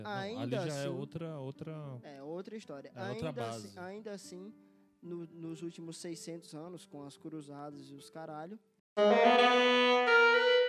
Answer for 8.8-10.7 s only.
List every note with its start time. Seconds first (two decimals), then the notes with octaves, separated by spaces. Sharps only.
8.97 G#3
9.11 A#3
9.25 B3
9.38 B3
10.07 A#4
10.34 B4